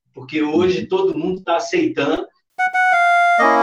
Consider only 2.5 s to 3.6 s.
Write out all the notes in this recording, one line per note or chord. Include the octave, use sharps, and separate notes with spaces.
F#5
F#5
F5
A#3 C#4 E4 D#5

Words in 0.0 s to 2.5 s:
Porque hoje todo mundo está aceitando,